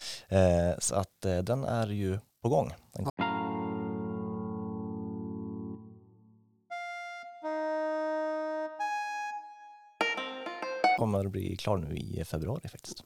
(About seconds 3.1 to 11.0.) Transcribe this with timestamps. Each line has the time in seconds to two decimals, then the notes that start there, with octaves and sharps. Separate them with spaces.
3.19 F#2 A2 F5 A#5
6.71 F5
7.43 D#4
8.80 G#5
10.01 A#4
10.17 C4
10.46 F4
10.62 C5
10.84 F#5